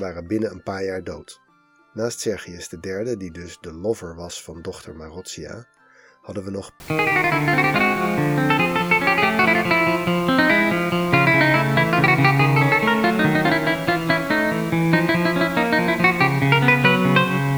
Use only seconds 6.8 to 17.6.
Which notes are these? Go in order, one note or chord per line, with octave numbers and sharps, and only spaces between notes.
D#3
G#4
G4
D#3 F#4
F4
D3 E4
F4
C4 F#4
G4
G#3 F4
F#4
F3
D3
C4
A4
F3 G#4
A4
F3
A4
C#4
G4
G#4
A3 G4
F#4
F3 E4
F4
F3
E4
F3
F3
C4
D#4
G#3 E4
F3
F3
C#3 F4
E4
C#3
D#4
A3 E4
E3 E4
F4
C#3
G4
F#4
C#3
G4
D#3 G#4
A4
C#4
A4
A3 A#4
F#3 F4
D#4
D#3
D#4
C#4 F4
E4
E3 E4
E3 F4
C#4 E4
A3 D#4
E3
E3
F3 D#4
E4
F3
E4
C#4
E4
A#3 D#4
D#4
F3
E4
F3 F#4
C#3 G4
C#3
A#4
B3
B4
F#3 B4
C#3
C5
C#3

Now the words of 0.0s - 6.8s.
waren binnen een paar jaar dood. Naast Sergius III, die dus de lover was van dochter Marozia, hadden we nog